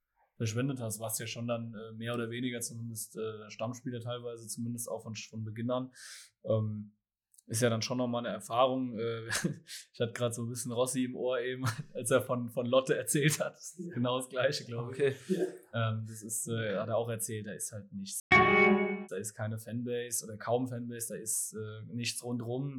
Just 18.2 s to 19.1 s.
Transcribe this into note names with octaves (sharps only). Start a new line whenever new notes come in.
G3 G#3 F#4